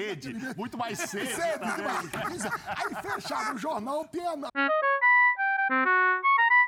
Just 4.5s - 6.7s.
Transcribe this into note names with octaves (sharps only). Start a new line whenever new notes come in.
C#4
D#5
C#5
B5
G5
G5
C4
F#4
C#6
A#5
B5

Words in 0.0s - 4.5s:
E sede, daquele muito mais sede Sede, também. demais. Aí fechava o jornal, tem a-